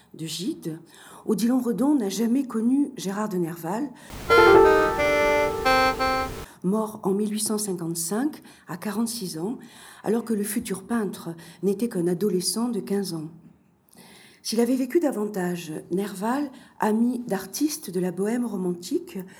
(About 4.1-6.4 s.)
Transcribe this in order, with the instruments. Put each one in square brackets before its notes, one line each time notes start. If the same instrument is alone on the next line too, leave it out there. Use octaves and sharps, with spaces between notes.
[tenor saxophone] F4 [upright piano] A#4
[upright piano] A4
G4
A4
[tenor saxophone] D#4
D4
C4
C4